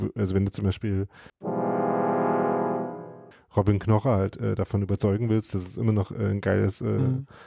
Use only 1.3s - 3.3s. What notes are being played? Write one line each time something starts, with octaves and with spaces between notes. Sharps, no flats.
G#2 B2 E3 F3 G3 G#3